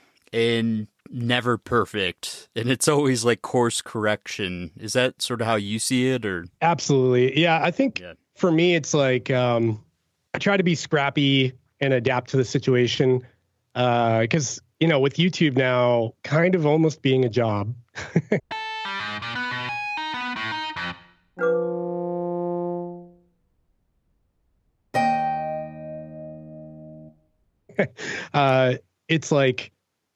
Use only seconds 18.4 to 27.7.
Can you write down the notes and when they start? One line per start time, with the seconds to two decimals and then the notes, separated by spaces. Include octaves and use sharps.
18.52 A4
18.85 G3
19.00 G#2
19.22 A#2
19.35 B3
19.51 B2
19.69 G#5
19.97 D#4
20.14 B3
20.36 A2
20.52 D#4
20.77 F2
21.39 F3 D4 B4 D6
24.94 D#2 D#5 G5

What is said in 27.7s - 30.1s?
uh, it's like,